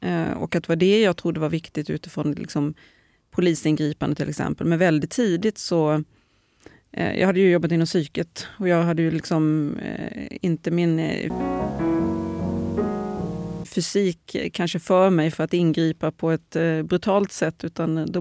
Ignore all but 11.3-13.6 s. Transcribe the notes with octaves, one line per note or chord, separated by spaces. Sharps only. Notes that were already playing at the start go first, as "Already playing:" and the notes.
Already playing: B1 B2 F#3
C#4
C#2 C#3 G#3 B3 D#4
E3 E4
F#2 E3 A#3
G#1 F#2 E3 A#3
F#2 D#3 F#3 G#3 G#4
A#1 G#2 D#3 A#3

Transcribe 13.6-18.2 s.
fysik eh, kanske för mig för att ingripa på ett eh, brutalt sätt utan då